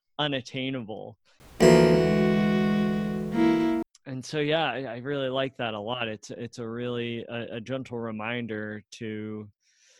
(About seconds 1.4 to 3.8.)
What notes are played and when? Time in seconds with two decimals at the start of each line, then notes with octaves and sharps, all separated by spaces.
1.61 D2 E3 F3 A#3
1.98 G#3 F#4
3.33 A#3 E4